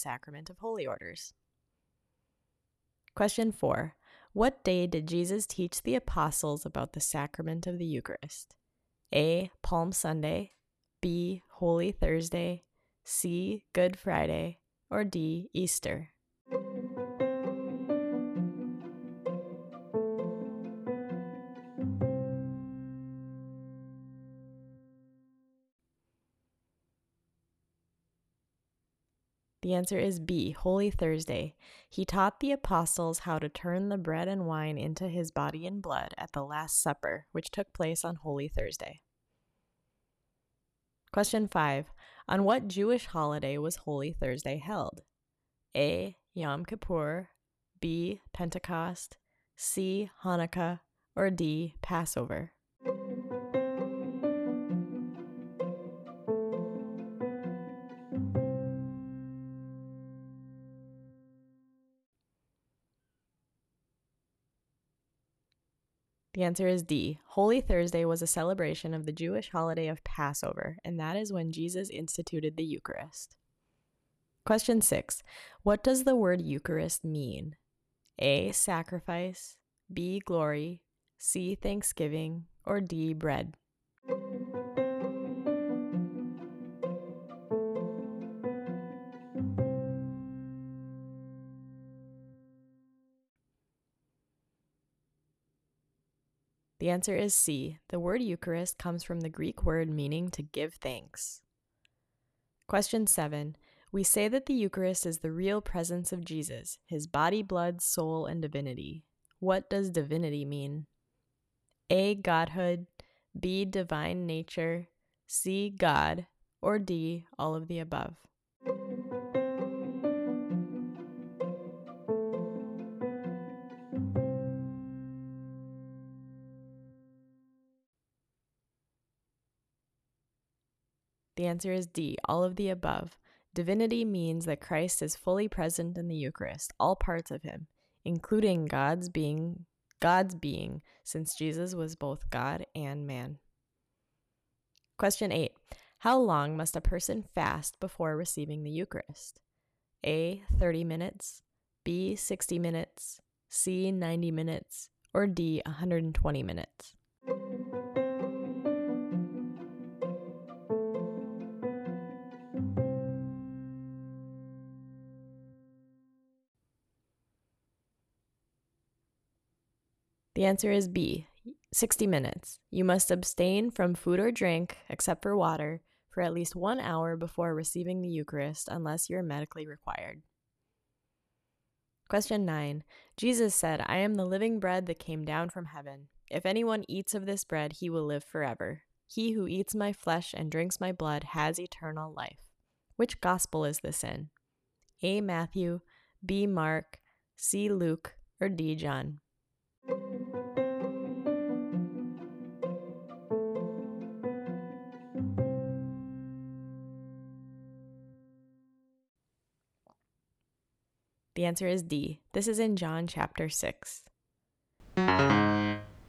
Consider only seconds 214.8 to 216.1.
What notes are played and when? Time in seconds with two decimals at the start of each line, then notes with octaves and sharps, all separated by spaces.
214.97 F#3
215.08 F#2
215.19 C#3
215.30 G#2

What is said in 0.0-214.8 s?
sacrament of holy orders. Question 4. What day did Jesus teach the apostles about the sacrament of the Eucharist? A. Palm Sunday. B. Holy Thursday. C. Good Friday or D. Easter? The answer is B, Holy Thursday. He taught the apostles how to turn the bread and wine into his body and blood at the Last Supper, which took place on Holy Thursday. Question 5. On what Jewish holiday was Holy Thursday held? A. Yom Kippur, B. Pentecost, C. Hanukkah, or D. Passover? The answer is D. Holy Thursday was a celebration of the Jewish holiday of Passover, and that is when Jesus instituted the Eucharist. Question 6. What does the word Eucharist mean? A. Sacrifice, B. Glory, C. Thanksgiving, or D. Bread? The answer is C. The word Eucharist comes from the Greek word meaning to give thanks. Question 7. We say that the Eucharist is the real presence of Jesus, his body, blood, soul, and divinity. What does divinity mean? A. Godhood, B. Divine nature, C. God, or D. All of the above. The answer is D, all of the above. Divinity means that Christ is fully present in the Eucharist, all parts of him, including God's being, God's being, since Jesus was both God and man. Question 8. How long must a person fast before receiving the Eucharist? A. 30 minutes, B. 60 minutes, C. 90 minutes, or D. 120 minutes. The answer is B, 60 minutes. You must abstain from food or drink, except for water, for at least one hour before receiving the Eucharist, unless you're medically required. Question 9. Jesus said, I am the living bread that came down from heaven. If anyone eats of this bread, he will live forever. He who eats my flesh and drinks my blood has eternal life. Which gospel is this in? A. Matthew, B. Mark, C. Luke, or D. John? The answer is D. This is in John chapter 6.